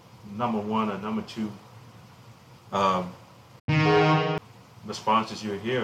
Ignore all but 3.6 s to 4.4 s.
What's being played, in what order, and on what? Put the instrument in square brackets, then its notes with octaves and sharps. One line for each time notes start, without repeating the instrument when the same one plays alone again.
[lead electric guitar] D#3
[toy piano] G#4 B4 F#5 C#6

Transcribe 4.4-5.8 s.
responses you hear,